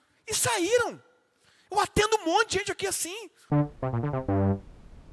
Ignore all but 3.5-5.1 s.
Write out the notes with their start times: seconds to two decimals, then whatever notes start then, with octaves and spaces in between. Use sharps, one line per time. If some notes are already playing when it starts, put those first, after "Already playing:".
3.52 D3
3.82 C3
3.93 A#2
4.03 D3
4.13 C3
4.28 G2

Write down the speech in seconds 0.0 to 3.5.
e saíram. Eu atendo um monte de gente aqui assim,